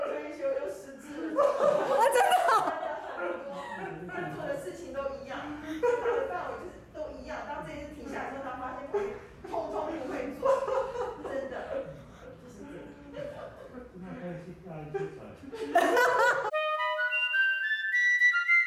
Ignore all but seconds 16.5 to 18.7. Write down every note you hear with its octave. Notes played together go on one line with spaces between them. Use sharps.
D#5
B5
F#6
F7
G6
A6
B6
B6
F6
C7